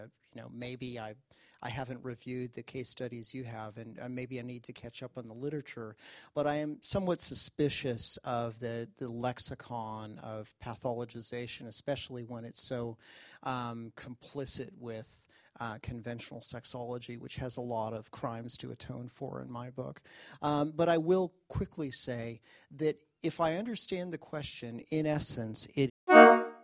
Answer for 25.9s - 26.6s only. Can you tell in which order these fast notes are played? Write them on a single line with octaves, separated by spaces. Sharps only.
F#4 D#4 A#3